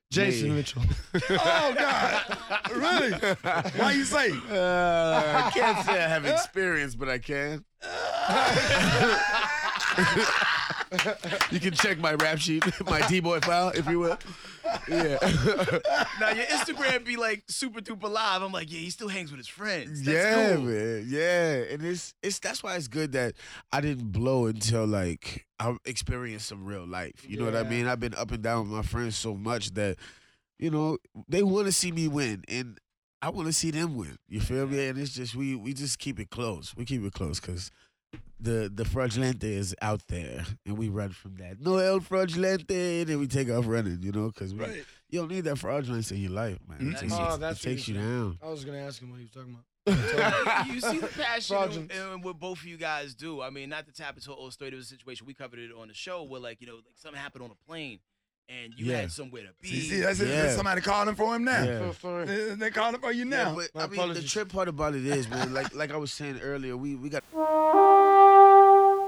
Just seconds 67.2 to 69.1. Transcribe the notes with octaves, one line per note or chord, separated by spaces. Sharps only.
D#4
G4